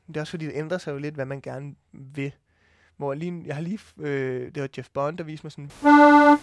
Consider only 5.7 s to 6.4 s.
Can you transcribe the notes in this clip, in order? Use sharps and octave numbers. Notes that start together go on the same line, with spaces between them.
D4